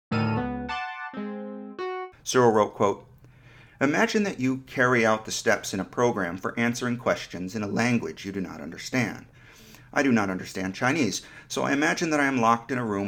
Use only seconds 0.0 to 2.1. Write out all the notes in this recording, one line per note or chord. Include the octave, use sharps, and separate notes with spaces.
D2 A2 D#3 A4 F6 D#7
C#2 B3
F#5 A5 C6 D6
G#3 C4
F#4